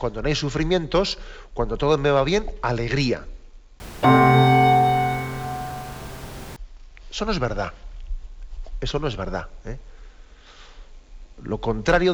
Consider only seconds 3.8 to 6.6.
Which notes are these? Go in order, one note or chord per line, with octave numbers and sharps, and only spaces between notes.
C3 A3 F#5